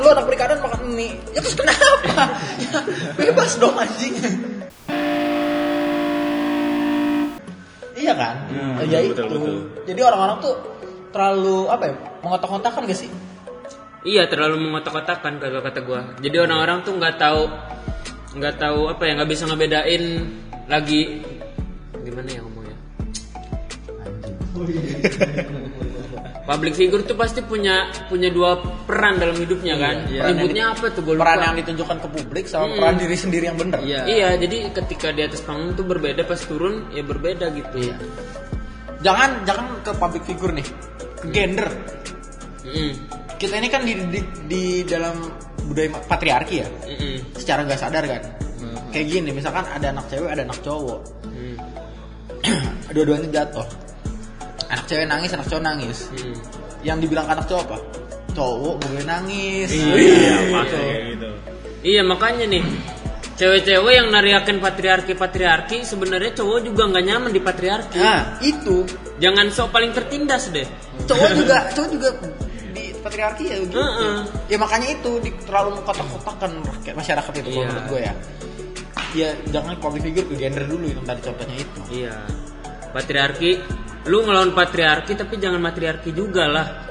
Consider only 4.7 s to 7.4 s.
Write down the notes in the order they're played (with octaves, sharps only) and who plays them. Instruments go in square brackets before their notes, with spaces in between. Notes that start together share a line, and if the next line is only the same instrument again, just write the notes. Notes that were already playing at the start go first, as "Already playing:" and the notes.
[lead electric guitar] D4 F4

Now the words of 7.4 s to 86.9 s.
iya kan? ya itu. betul, betul. Jadi orang-orang tuh terlalu apa ya? Mengotak-ngotakan gak sih? Iya terlalu mengotak-kotakan kalau kata gua. Jadi orang-orang tuh nggak tahu nggak tahu apa ya nggak bisa ngebedain lagi gimana ya ngomongnya. Public figure tuh pasti punya punya dua peran dalam hidupnya kan. Iya. Ributnya apa tuh gue lupa. Peran yang ditunjukkan ke publik sama Hmm. peran diri sendiri yang bener. Iya. Iya, jadi ketika di atas panggung tuh berbeda pas turun ya berbeda gitu. Iya. Jangan jangan ke public figure nih, ke gender. Mm-mm. Kita ini kan di, di, di dalam budaya patriarki ya, Mm-mm. secara nggak sadar kan. Kayak gini, misalkan ada anak cewek, ada anak cowok. Mm. Dua-duanya jatuh. Anak cewek nangis, anak cowok nangis. Mm. Yang dibilang anak cowok apa? Cowok gak boleh nangis. Iya, pasti kayak gitu. Iya makanya nih cewek-cewek yang nariakin patriarki-patriarki sebenarnya cowok juga nggak nyaman di patriarki. Nah, itu Jangan sok paling tertindas deh. cowok juga cowok juga di patriarki ya gitu. Heeh. Ya makanya itu di, terlalu mengkotak-kotakan rakyat masyarakat itu kalau Iya. menurut gue ya. Ya jangan public figure ke gender dulu yang tadi contohnya itu. Iya. Patriarki, lu ngelawan patriarki tapi jangan matriarki juga lah.